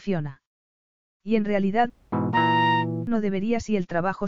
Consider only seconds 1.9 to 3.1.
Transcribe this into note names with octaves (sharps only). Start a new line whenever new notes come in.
G#2 B2 E3
A#2 E3 A#5